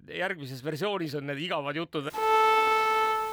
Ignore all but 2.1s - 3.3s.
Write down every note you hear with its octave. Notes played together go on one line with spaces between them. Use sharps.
A4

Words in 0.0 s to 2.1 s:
järgmises versioonis on need igavad jutud.